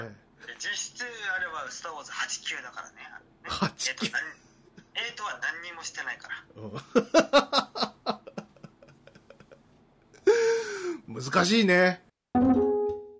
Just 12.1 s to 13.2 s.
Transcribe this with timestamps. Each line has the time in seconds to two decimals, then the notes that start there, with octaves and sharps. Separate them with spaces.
12.35 B3
12.42 C4
12.49 B3
12.56 G#4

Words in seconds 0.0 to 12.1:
ね。実質あれは「スター・ウォーズ8級だからね。ね8級エ イトは何にもしてないから。うん。難しいね。